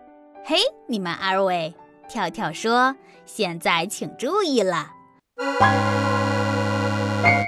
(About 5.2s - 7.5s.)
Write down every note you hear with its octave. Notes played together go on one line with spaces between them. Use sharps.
C#4 B4 F6
G#2 G5 C6 G#6
F5 C7 C#7